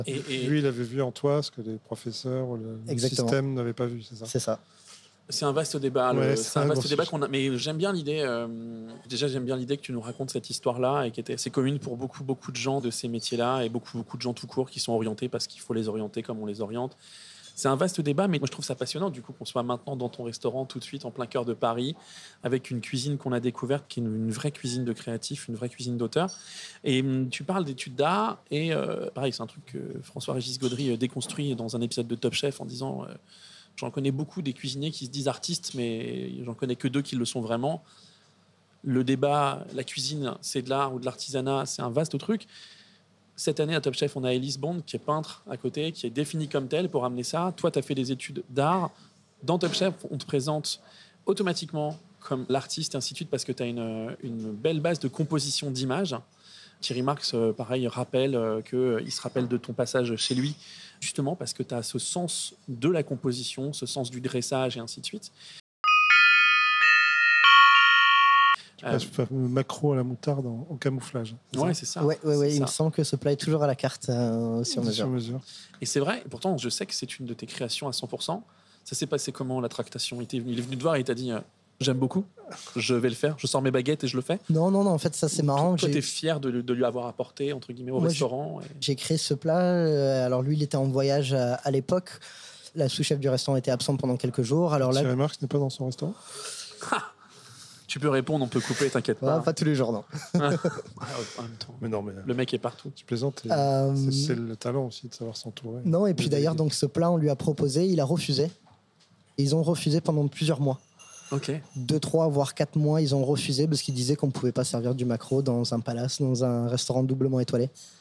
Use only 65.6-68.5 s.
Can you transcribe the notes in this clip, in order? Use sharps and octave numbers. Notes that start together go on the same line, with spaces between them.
D#6 D#7
F6 A6 B6 C#7 D#7
A6 A#6 E7
C#6 F6 A#6 D7 F#7 G7
F6 D7 F7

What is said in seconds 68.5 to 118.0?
Euh, macro à la moutarde en, en camouflage. ouais, c'est ça. ouais ouais ouais il me semble que ce plat est toujours à la carte euh, sur mesure Sur mesure. Et c'est vrai, et pourtant, je sais que c'est une de tes créations à 100%. Ça s'est passé comment, la tractation? Il, était venu- il est venu te voir et il t'a dit euh, J'aime beaucoup, je vais le faire, je sors mes baguettes et je le fais. non non non en fait ça c'est marrant Toi, t'es fier de, lui- de lui avoir apporté, entre guillemets, au Moi, restaurant. et- J'ai créé ce plat. euh, alors lui, il était en voyage à, à l'époque. La sous-chef du restaurant était absente pendant quelques jours. Alors là, Thierry Marx n'est pas dans son restaurant Tu peux répondre, on peut couper, t'inquiète pas. pas tous les jours, non. Ah, en même temps, Mais non, mais le mec est partout. tu plaisantes. Euh, c'est- le talent aussi de savoir s'entourer. Non, et puis d'ailleurs, donc ce plat, on lui a proposé, il a refusé. Ils ont refusé pendant plusieurs mois. Ok. Deux, trois, voire quatre mois, ils ont refusé parce qu'ils disaient qu'on ne pouvait pas servir du macro dans un palace, dans un restaurant doublement étoilé.